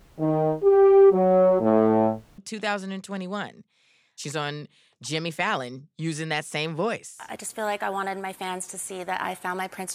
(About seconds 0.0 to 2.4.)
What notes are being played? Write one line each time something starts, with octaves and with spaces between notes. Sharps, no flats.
D#3
G4
F#3
A2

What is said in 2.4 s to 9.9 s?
2021. She's on Jimmy Fallon using that same voice. I just feel like I wanted my fans to see that I found my Prince